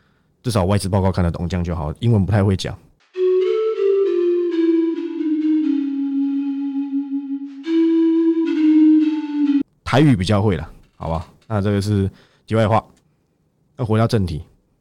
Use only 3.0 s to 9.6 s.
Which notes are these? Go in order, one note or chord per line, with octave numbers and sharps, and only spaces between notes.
F#4
G#4
A4
G4
F4
E4
D4
D#4
D#4
C#4
E4
D4
D#4
D4
C#4